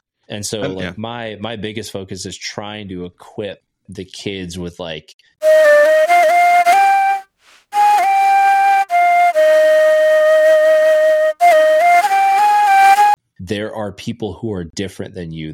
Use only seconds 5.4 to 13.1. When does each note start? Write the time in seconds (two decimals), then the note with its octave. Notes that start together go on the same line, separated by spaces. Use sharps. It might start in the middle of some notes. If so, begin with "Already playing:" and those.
5.43 D#5
5.65 D5
5.86 D#5
6.08 F5
6.23 D#5
6.30 F5
6.65 F5
6.73 G5
7.74 G#5
7.99 F5
8.04 G5
8.91 F5
9.35 D#5
11.41 F5
11.52 D#5
11.81 F5
12.03 G#5
12.09 G5
12.39 G#5
12.67 G5
12.97 G#5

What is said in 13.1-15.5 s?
there are people who are different than you.